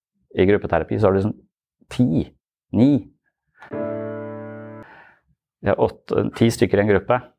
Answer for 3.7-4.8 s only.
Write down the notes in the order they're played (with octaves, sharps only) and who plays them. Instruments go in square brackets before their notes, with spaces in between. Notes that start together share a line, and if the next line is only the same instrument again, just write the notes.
[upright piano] A2 A3 D4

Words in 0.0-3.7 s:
I gruppeterapi så har du liksom ti, ni,